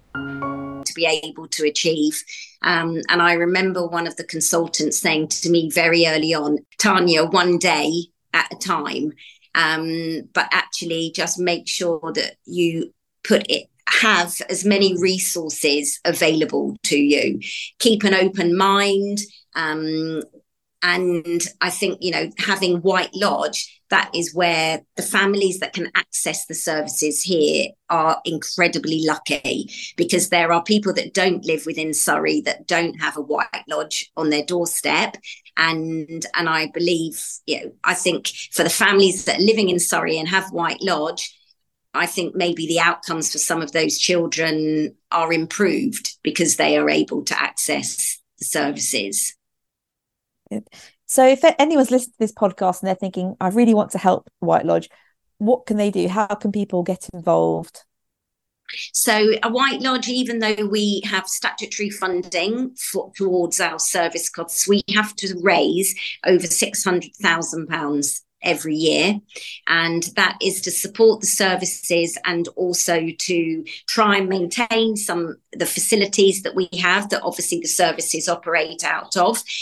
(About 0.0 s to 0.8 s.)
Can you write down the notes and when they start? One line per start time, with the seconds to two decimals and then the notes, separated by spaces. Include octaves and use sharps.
0.15 C#3 F6
0.42 C#4 C#6